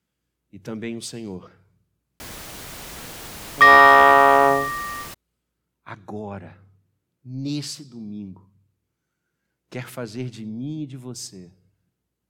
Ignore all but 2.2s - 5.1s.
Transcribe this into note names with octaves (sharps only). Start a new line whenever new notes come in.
C#3 D6 A#6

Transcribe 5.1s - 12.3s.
agora, nesse domingo, quer fazer de mim e de você